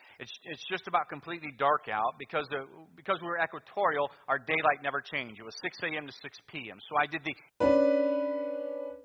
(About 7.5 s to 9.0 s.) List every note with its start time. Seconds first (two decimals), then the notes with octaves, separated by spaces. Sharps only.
7.60 C#4 D4 B4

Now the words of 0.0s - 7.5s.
It's it's just about completely dark out because the because we were equatorial, our daylight never changed. It was 6 a.m. to 6 p.m. So I did the